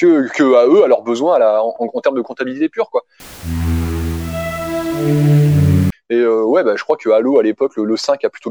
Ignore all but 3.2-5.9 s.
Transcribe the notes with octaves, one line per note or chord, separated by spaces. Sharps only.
E2
E5
E4
D3
F#2